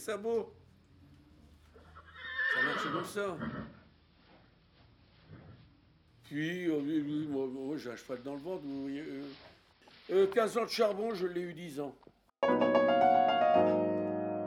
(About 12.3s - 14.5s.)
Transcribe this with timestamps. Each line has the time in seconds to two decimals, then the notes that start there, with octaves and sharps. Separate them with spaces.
12.43 C#5
12.48 A#2 F#3 B3 D#4 B4
12.61 C#5
12.75 C#5
12.88 F5
13.01 F#5
13.14 F#5
13.28 F5
13.41 D#5
13.54 G#2 F#3 A#3 D#5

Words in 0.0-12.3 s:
sabots. Ça marchait comme ça. Puis, euh, moi, j'ai un cheval dans le ventre, vous voyez. 15 euh, ans de charbon, je l'ai eu 10 ans.